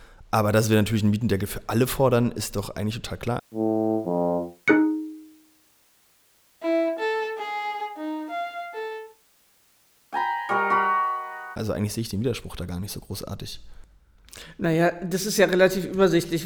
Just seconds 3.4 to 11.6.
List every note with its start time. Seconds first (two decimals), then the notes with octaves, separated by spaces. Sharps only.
3.54 A2
4.05 F2
4.68 D#4 G#4 F#6 C#7
6.63 E4
6.99 A4
7.38 G#4
7.97 D#4
8.30 F5
8.74 A4
10.13 G5 G#5 A#5 B5
10.49 G3 F#4 A#4 D#5
10.70 F#4 A#5 B5